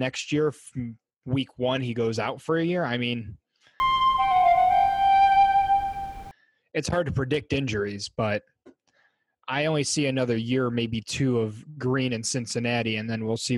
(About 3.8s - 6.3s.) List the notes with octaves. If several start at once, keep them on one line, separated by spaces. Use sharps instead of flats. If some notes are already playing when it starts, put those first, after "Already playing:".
Already playing: C6
G5
F#5
F5
F#5
G5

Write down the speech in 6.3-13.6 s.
it's hard to predict injuries, but I only see another year, maybe two of Green in Cincinnati, and then we'll see